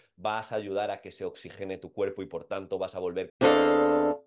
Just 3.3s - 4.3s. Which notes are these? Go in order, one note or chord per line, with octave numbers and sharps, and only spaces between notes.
E2 C4 D4 A4 D#5 F5